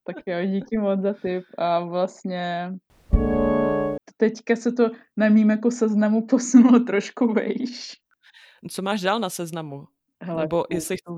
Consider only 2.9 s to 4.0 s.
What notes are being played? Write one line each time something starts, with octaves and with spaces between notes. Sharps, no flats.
D3 G#3 A#3 C#5